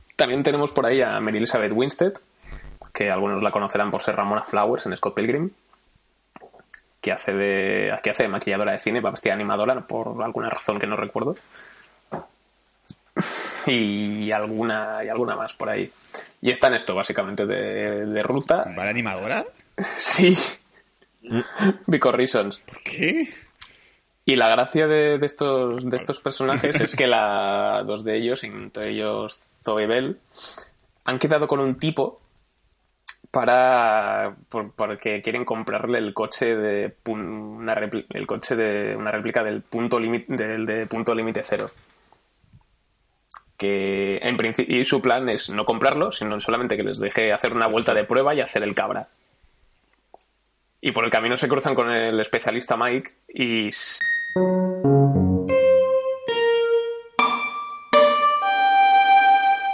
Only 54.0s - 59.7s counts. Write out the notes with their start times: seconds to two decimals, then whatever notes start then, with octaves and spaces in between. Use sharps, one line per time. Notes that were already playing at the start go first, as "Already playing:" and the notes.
54.01 A#6
54.36 F#3
54.84 C#3
55.15 F#2
55.49 C5
56.28 A#4
57.19 D6
57.93 D5
58.43 G5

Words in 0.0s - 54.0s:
También tenemos por ahí a Mary Elizabeth Winstead, que algunos la conocerán por ser Ramona Flowers en Scott Pilgrim, que hace de, aquí hace de maquilladora de cine, de animadora por alguna razón que no recuerdo. Y alguna, y alguna más por ahí. Y está en esto, básicamente, de, de ruta. ¿Vale animadora? Sí. Because reasons. ¿Por qué? Y la gracia de, de estos, de estos personajes es que la, dos de ellos, entre ellos Zoe Bell, han quedado con un tipo para por- porque quieren comprarle el coche de una el coche de una réplica del punto límite del de punto límite cero. Que en principio y su plan es no comprarlo sino solamente que les deje hacer una vuelta de prueba y hacer el cabra. Y por el camino se cruzan con el especialista Mike y